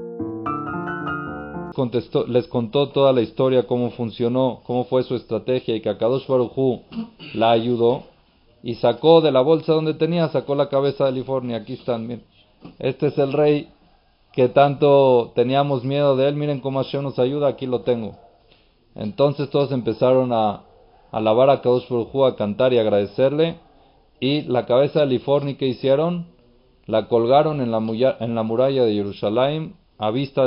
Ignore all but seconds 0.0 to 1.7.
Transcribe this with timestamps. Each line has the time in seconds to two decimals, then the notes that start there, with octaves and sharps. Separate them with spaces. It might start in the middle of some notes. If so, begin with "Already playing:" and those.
Already playing: F3 A#3
0.19 A2
0.46 D3 D6 E6
0.67 D#6 F6
0.73 F3
0.87 E6 F#6
1.01 D3
1.06 D#6 F6
1.26 D2
1.54 F3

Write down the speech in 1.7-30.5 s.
contestó, les contó toda la historia, cómo funcionó, cómo fue su estrategia y que Akadosh Baruj Hu la ayudó y sacó de la bolsa donde tenía, sacó la cabeza de Lifornia. Aquí están, miren. Este es el rey que tanto teníamos miedo de él. Miren cómo Hashem nos ayuda, aquí lo tengo. Entonces todos empezaron a alabar a Kadosh a cantar y agradecerle. Y la cabeza de Liforni que hicieron, la colgaron en la, en la muralla de Jerusalén a vista